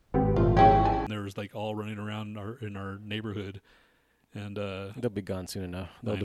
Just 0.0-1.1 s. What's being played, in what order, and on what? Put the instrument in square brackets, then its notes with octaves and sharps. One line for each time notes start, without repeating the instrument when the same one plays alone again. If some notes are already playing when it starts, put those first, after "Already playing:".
[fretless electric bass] G#1 [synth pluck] B3 C4 G4
[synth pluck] A#2 F3 A3 [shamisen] F4
[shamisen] C#4 E4 G4 [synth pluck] G#4 C#5
[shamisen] G#5 [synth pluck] A5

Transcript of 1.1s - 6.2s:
There was like all running around our in our neighborhood, and uh, They'll be gone soon enough. They'll I know.